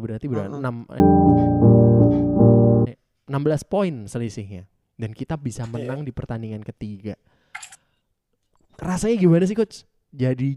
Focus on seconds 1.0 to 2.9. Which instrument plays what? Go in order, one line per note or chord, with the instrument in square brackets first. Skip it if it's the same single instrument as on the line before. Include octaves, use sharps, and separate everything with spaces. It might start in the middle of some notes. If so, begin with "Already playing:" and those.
Already playing: [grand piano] F2 D3 G3 G5
A#1
A#2 G3
A#1
A#2 G3